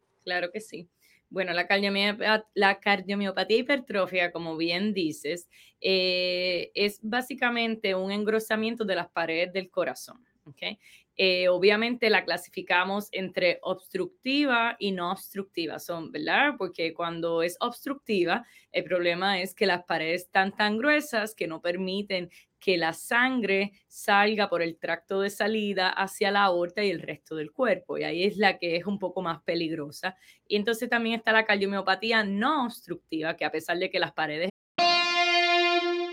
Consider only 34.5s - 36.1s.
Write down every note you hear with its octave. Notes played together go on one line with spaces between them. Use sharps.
F4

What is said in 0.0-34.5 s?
Claro que sí. Bueno, la cardiomiopatía, la hipertrófica, como bien dices, eh, es básicamente un engrosamiento de las paredes del corazón. ¿okay? Eh, obviamente la clasificamos entre obstructiva y no obstructiva, son, ¿verdad? Porque cuando es obstructiva, el problema es que las paredes están tan gruesas que no permiten que la sangre salga por el tracto de salida hacia la aorta y el resto del cuerpo. Y ahí es la que es un poco más peligrosa. Y entonces también está la cardiomiopatía no obstructiva, que a pesar de que las paredes